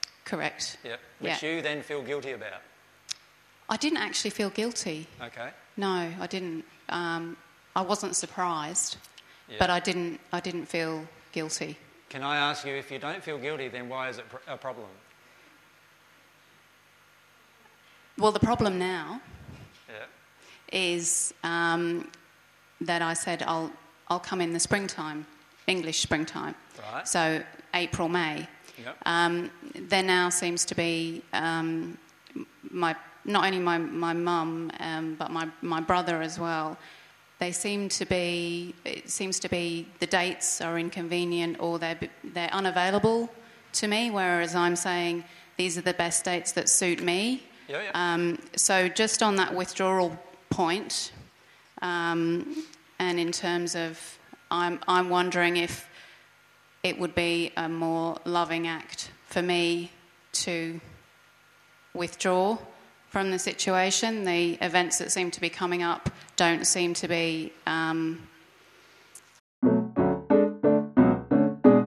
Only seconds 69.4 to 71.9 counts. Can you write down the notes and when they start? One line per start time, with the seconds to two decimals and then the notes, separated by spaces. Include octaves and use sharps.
69.63 B2 F#3 A3
69.96 D2 D3 F#3 C#4
70.30 G#3 D4 A4
70.63 D3 A3 D4
70.97 C#2 B2 F#3
71.31 D3 A3 C#4
71.64 B2 G#3 D4 G#4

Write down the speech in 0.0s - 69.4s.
correct. Yep. Which Yeah. you then feel guilty about. I didn't actually feel guilty. Okay. No, I didn't. Um, I wasn't surprised, Yeah. but I didn't. I didn't feel guilty. Can I ask you, if you don't feel guilty, then why is it pr- a problem? Well, the problem now Yeah. is um, that I said I'll I'll come in the springtime, English springtime. Right. So April, May. Yep. Um, there now seems to be um, my not only my my mum um, but my my brother as well. They seem to be it seems to be the dates are inconvenient or they're they're unavailable to me. Whereas I'm saying these are the best dates that suit me. Yeah, yeah. Um, so just on that withdrawal point, um, and in terms of, I'm, I'm wondering if it would be a more loving act for me to withdraw from the situation. The events that seem to be coming up don't seem to be um,